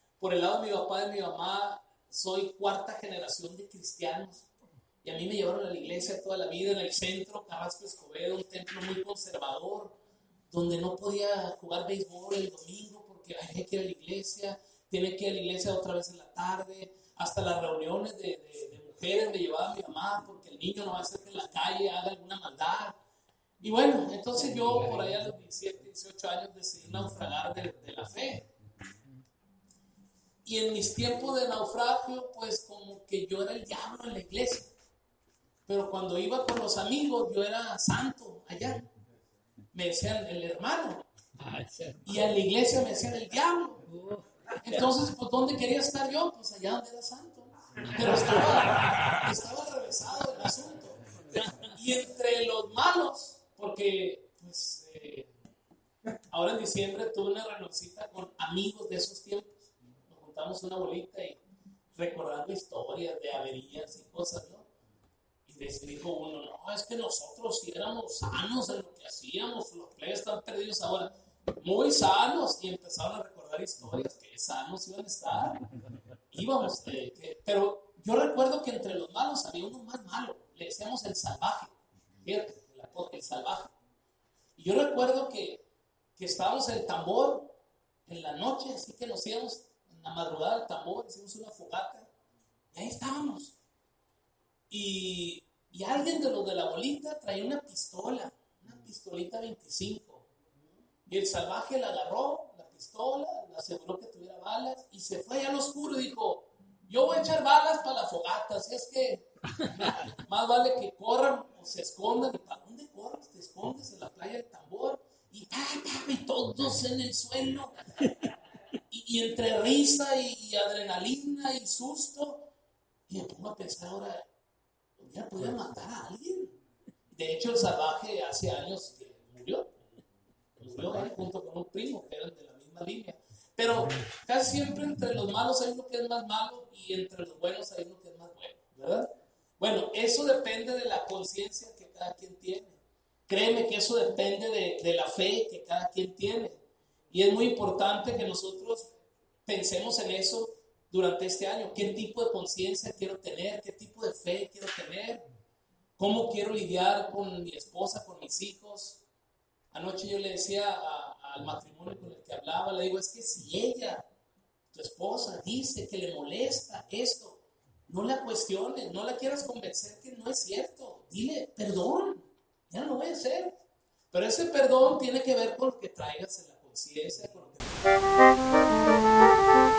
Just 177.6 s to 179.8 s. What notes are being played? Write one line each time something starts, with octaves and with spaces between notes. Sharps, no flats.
G4 D5 F5
G4
C4 C5 D#5
C4
D#4 A#4 D5
A3
A3 A#4 D5
A4
G4 A#4
A4
G4
A4
C4